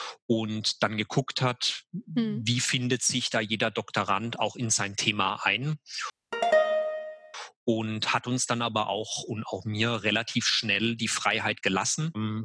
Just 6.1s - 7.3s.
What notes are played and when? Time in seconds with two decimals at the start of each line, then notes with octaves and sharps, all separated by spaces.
6.32 A#4
6.42 F5
6.52 D#5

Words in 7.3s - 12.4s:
und hat uns dann aber auch und auch mir relativ schnell die Freiheit gelassen, ähm,